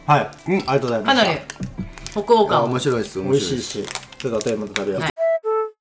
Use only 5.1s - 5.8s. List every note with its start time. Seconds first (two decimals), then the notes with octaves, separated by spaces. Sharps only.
5.18 E5
5.44 A4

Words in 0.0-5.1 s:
はい、ありがとうございまかなりした北欧感面白いです美面白いしちょっと後でまた食べよう、はい。